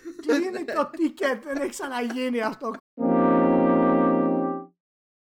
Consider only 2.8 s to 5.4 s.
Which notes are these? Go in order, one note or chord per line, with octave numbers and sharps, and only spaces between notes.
F3 A#3 C4 C#4 D#4 G4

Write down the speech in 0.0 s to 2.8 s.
κλείνει το ticket. Δεν έχει ξαναγίνει αυτό.